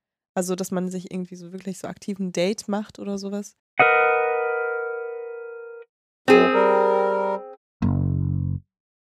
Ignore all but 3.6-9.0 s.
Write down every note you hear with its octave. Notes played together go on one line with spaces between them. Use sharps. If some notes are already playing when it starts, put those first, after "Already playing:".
A#4 B4 D#5 F#5
F#2 C4 G#4
G3 A#4
F#1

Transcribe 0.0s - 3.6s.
Also, dass man sich irgendwie so wirklich so aktiv ein Date macht oder sowas.